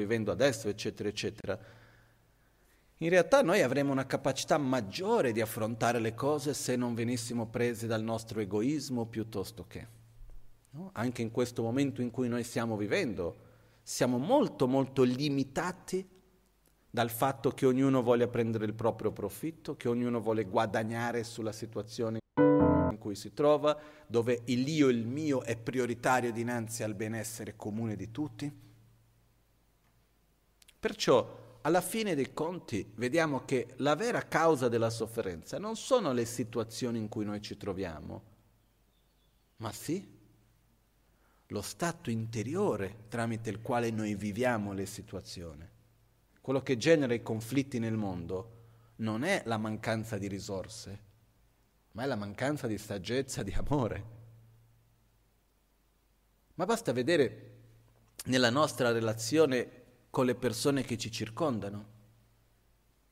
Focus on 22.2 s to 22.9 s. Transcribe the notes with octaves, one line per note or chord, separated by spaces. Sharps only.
D3 B4
F1